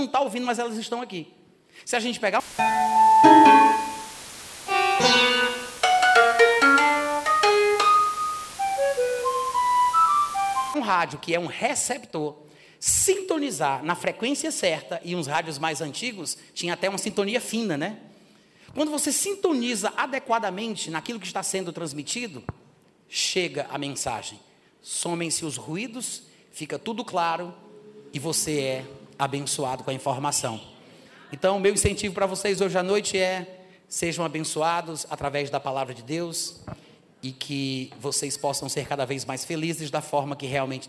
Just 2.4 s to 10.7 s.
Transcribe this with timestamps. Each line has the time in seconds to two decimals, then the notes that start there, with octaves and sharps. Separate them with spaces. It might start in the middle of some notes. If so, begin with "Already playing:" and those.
2.59 A3 F#5
2.95 A5
3.23 D#4 E4 G#4
3.45 A3 C#4 G#4
4.68 F#4 G4
5.00 A#3 B3 B4
5.83 F#5
6.02 F#5
6.15 A#3
6.39 A#4
6.62 C#4
6.78 D4
7.26 D#5
7.43 G#4
7.80 D#6
8.59 G5
8.77 C#5
8.97 B4
9.25 C6
9.53 B5
9.93 E6
10.07 D6
10.34 G5
10.56 C6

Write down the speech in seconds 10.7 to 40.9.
um rádio, que é um receptor, sintonizar na frequência certa, e uns rádios mais antigos tinha até uma sintonia fina, né? Quando você sintoniza adequadamente naquilo que está sendo transmitido, chega a mensagem. Somem-se os ruídos, fica tudo claro e você é abençoado com a informação. Então, meu incentivo para vocês hoje à noite é: sejam abençoados através da palavra de Deus e que vocês possam ser cada vez mais felizes da forma que realmente